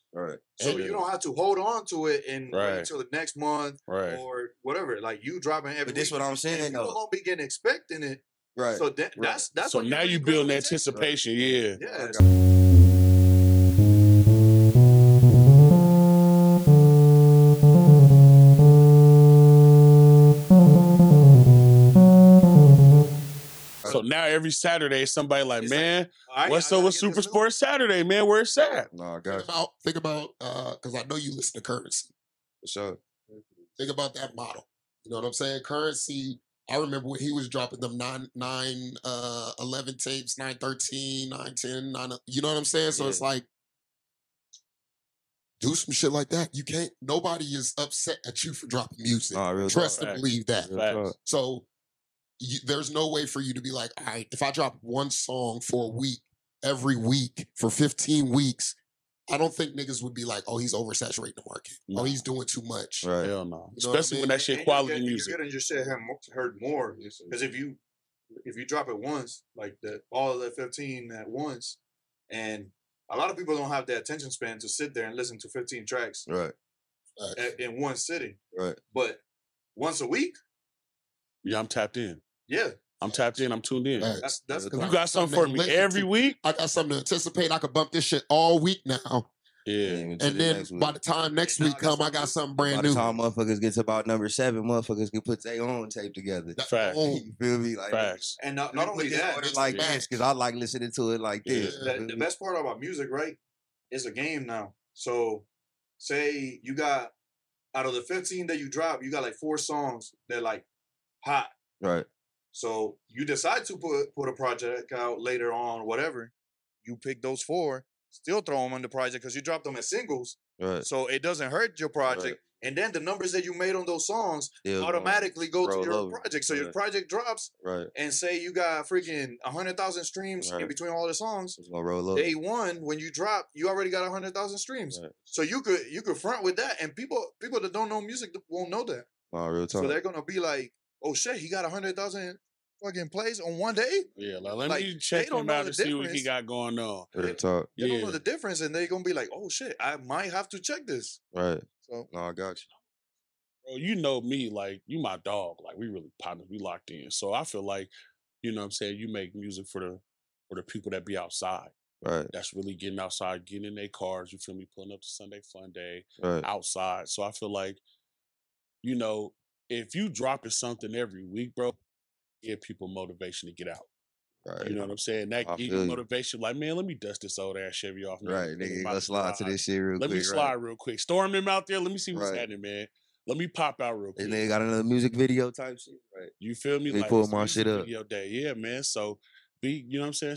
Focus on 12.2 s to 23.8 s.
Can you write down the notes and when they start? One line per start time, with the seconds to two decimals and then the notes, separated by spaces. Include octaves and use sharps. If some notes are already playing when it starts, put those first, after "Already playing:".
Already playing: F#2
12.72 F2
12.83 F#2
13.78 G#2
14.27 A2
14.75 B2
15.23 B2
15.30 A2
15.34 B2
15.47 C#3
15.58 D3
15.71 F3
16.67 D3
17.63 D3
17.75 F3
17.87 D3
17.99 C#3
18.10 C#3
18.59 D3
20.50 F#3
20.59 F3
20.66 D3
20.75 F3
20.99 F3
21.11 D3
21.23 C#3
21.35 B2
21.46 B2
21.95 F#3
22.43 F3
22.55 D3
22.66 C#3
22.78 C#3
22.91 D3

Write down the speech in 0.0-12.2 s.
Right. So Yeah. you don't have to hold on to it and wait Right. until the next month Right. or whatever. Like you dropping every. But this week. what I'm saying people though. gonna be getting expecting it. Right. So that, that's that's So when now you build building attention. anticipation, yeah. Yeah. Okay.